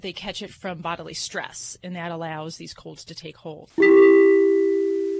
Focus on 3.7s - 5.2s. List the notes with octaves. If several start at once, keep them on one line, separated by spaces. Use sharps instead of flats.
E4 G4 B6